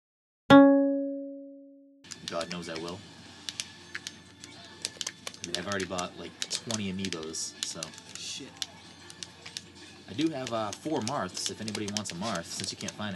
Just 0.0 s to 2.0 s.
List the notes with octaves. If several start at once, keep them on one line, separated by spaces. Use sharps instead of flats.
C#4